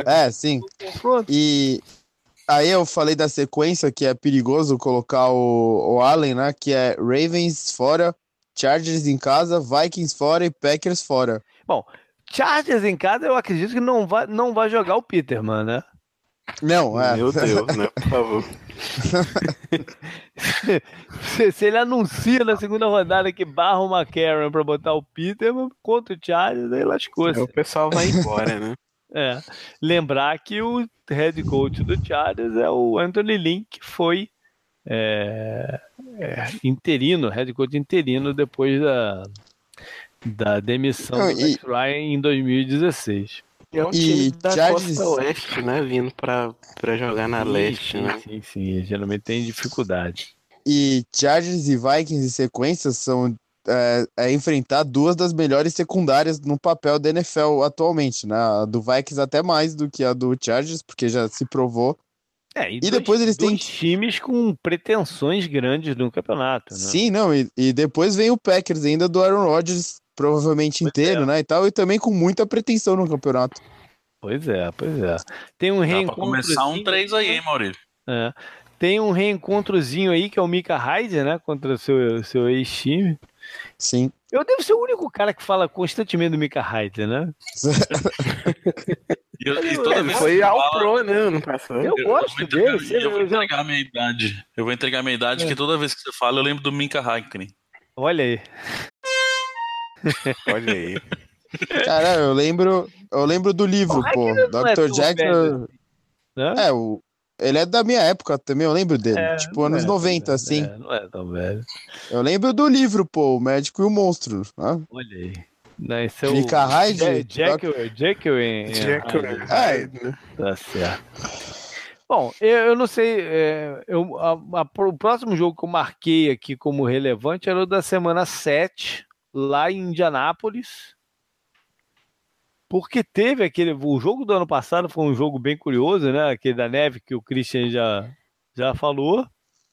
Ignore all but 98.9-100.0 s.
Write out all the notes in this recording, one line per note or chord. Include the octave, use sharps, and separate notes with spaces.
C5
A#5